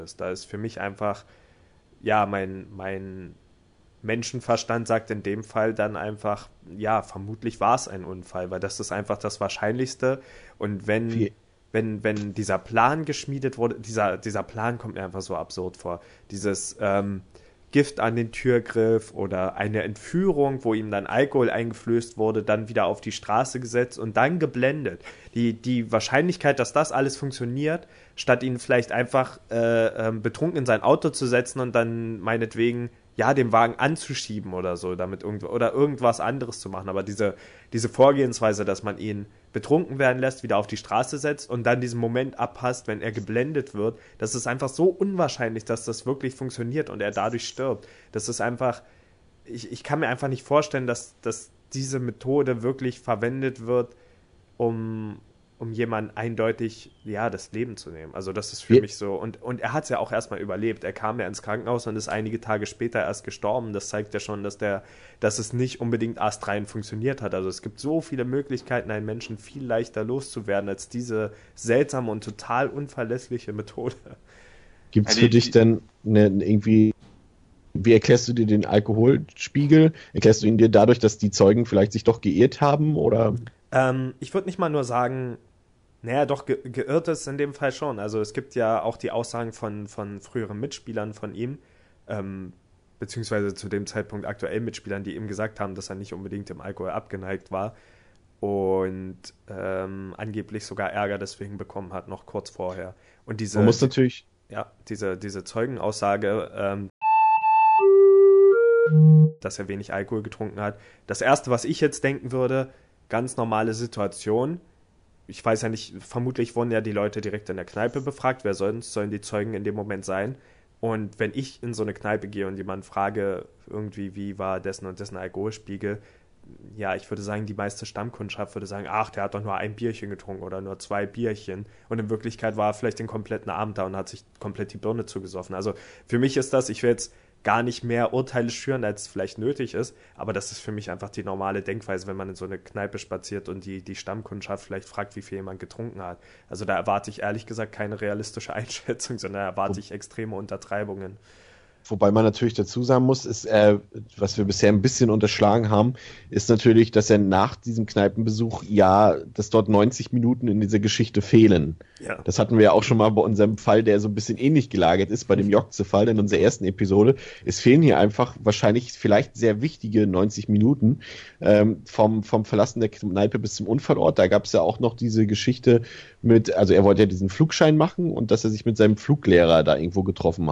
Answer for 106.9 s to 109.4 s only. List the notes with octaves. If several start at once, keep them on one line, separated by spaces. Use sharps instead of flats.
A5
A5
G4
A#4
D#3